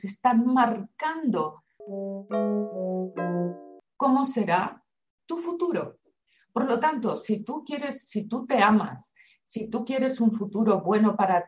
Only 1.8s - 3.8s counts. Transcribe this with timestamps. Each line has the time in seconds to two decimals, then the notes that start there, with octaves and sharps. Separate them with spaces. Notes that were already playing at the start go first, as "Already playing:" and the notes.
Already playing: G#4 E5
1.89 G3
2.31 G#3 G#4 B4 E5 G#5 C#6
2.73 F#3
3.16 F3 D4 F#4 A#4 D5 F5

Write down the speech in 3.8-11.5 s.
cómo será tu futuro. Por lo tanto, si tú quieres, si tú te amas, si tú quieres un futuro bueno para